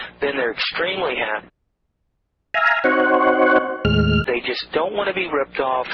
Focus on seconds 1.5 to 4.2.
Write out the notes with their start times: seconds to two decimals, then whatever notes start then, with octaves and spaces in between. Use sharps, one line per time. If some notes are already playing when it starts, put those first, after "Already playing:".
2.54 E5 F5 G#5 A#5
2.84 C4 D#4 F#4 C5 C#5 F#5
3.85 D#2 A2 G#3 F6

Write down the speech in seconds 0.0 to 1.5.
then they're extremely happy.